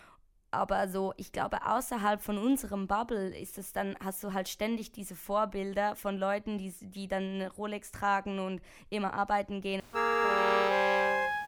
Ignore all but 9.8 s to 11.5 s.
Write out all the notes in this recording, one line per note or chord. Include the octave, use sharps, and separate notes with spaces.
A#3 G#4 A#4 E6
G3
C5 G#5